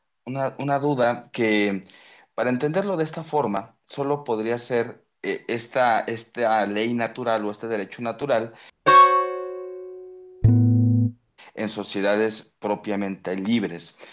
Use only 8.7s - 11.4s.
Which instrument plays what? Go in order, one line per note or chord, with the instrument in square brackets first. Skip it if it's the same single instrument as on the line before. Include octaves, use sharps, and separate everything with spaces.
[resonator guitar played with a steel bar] F#4 C5 C#5
[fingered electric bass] A2 B3